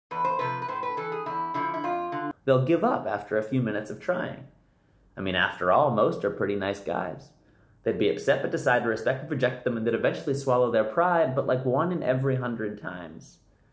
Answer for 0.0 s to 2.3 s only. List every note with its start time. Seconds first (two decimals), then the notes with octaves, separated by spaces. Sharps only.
0.11 E2 B4
0.24 C5
0.39 C3 F3 B4
0.62 B4
0.68 A2 C5
0.83 B4
0.97 E3 A4
1.12 G#4
1.26 E2 E4
1.54 D3 F3 E4
1.74 E4
1.84 F2 F4
2.12 D3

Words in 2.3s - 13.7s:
They'll give up after a few minutes of trying. I mean, after all, most are pretty nice guys. They'd be upset but decide to respect and reject them and they'd eventually swallow their pride, but like one in every hundred times.